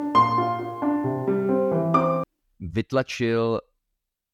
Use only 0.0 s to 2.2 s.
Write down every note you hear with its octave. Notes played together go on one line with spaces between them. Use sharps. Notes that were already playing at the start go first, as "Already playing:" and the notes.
Already playing: D4
A#2 C6
F4
F4
D4
C3
G3
C4
E3
C4 D6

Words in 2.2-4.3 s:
vytlačil